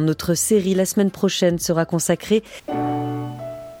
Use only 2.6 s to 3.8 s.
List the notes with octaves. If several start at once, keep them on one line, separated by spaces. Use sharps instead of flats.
B2 A3 D4 F#5
E5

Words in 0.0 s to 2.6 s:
Notre série la semaine prochaine sera consacrée